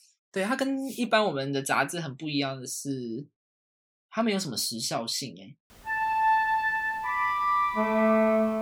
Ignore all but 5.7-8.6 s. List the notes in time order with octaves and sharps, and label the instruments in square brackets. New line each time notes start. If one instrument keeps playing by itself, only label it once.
[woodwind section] A5
B5 D6
[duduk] A3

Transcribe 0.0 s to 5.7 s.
对它跟一般我们的杂志很不一样的是，它没有什么时效性诶。